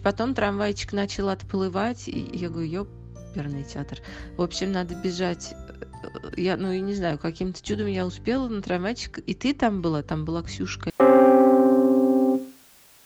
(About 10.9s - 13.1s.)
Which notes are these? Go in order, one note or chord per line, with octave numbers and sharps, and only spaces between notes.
C4 C#4 G4